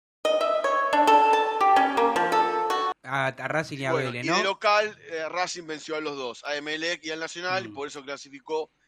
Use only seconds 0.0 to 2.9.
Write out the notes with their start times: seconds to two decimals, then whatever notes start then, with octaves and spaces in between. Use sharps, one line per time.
0.25 D#5
0.41 E5
0.64 C#5
0.93 D4
1.07 A4
1.33 A5
1.61 G4
1.76 C#4
1.97 A#3
2.16 F3
2.32 A4
2.70 F#4